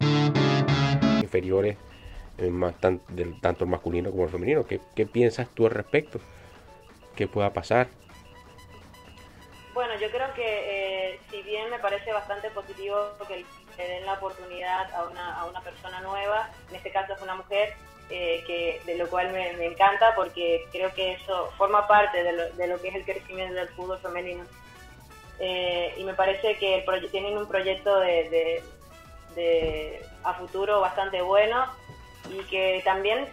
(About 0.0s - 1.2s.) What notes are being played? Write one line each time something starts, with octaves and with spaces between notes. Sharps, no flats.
A2 D3
C#3 E3 G#3 D4 F#4
D2 C#3
C#3 G#3 A3 C#4 E4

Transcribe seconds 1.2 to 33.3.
inferiores, del, tanto el masculino como el femenino. ¿Qué, ¿Qué, piensas tú al respecto? ¿Qué pueda pasar? Bueno, yo creo que eh, si bien me parece bastante positivo que le den la oportunidad a una, a una persona nueva, en este caso es una mujer, eh, que, de lo cual me, encanta porque creo que eso forma parte de lo, de lo que es el crecimiento del fútbol femenino. Eh, y me parece que tienen un proyecto de, de, a futuro bastante bueno y que también